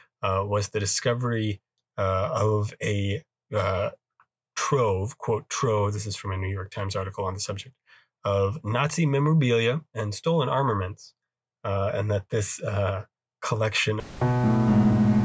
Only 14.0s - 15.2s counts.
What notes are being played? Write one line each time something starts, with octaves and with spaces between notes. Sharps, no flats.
B2
A2
G#2
G#2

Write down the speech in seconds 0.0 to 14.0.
uh, was the discovery uh, of a uh, trove, quote, trove, this is from a New York Times article on the subject, of Nazi memorabilia and stolen armaments, uh, and that this collection